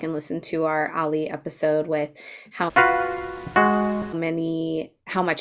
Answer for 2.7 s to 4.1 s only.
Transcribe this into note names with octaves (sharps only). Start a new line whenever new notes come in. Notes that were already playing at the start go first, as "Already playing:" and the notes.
F4 F#4 B4 F5
G#3 F#4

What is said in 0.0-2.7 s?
and listen to our Ali episode with how